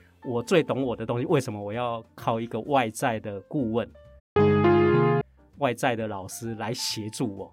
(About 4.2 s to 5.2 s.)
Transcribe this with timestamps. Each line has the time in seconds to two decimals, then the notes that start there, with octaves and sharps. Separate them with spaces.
4.36 G2 D3 G#3 D#4 G#4
4.64 F4
4.92 C3 D#3 A#3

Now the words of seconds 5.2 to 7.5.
外在的老师来协助我？